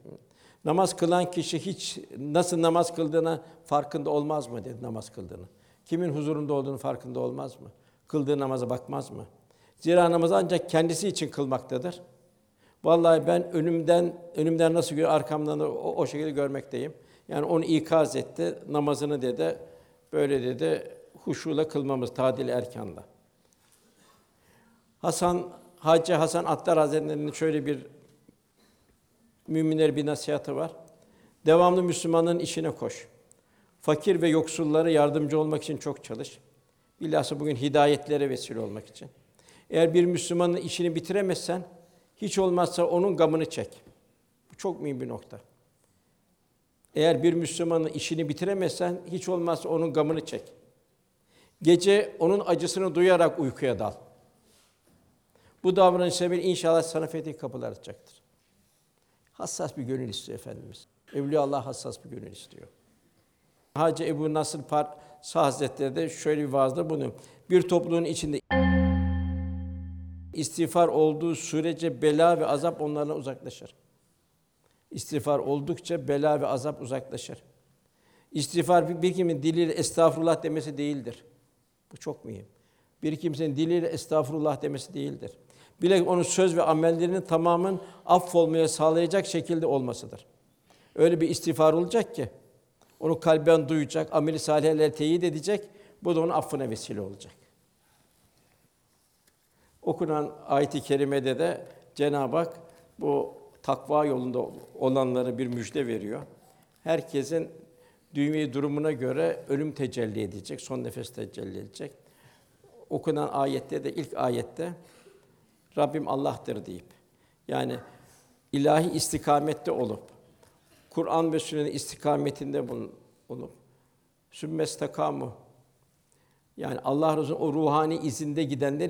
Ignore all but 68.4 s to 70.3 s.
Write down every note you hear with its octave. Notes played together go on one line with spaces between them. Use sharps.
E2 F#3 C4 C5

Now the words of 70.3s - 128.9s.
istiğfar olduğu sürece bela ve azap onlardan uzaklaşır. İstiğfar oldukça bela ve azap uzaklaşır. İstiğfar bir, bir kimin diliyle estağfurullah demesi değildir. Bu çok mühim. Bir kimsenin diliyle estağfurullah demesi değildir. Bile onun söz ve amellerinin tamamın affolmaya sağlayacak şekilde olmasıdır. Öyle bir istiğfar olacak ki onu kalben duyacak, ameli salihlerle teyit edecek. Bu da onun affına vesile olacak. Okunan ayet-i kerimede de Cenab-ı Hak bu takva yolunda olanlara bir müjde veriyor. Herkesin düğmeyi durumuna göre ölüm tecelli edecek, son nefes tecelli edecek. Okunan ayette de ilk ayette Rabbim Allah'tır deyip yani ilahi istikamette olup Kur'an ve sünnetin istikametinde bulunup sümmestakamu yani Allah Resulü'nün o ruhani izinde gidenler